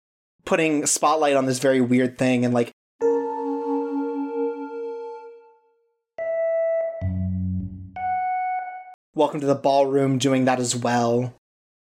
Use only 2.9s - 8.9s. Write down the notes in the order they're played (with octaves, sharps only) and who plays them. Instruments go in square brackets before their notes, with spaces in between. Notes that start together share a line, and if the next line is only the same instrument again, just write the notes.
[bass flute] C#4 [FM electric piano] A#4 A5
[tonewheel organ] E5
F#2
F#5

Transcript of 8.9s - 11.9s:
Welcome to the Ballroom doing that as well.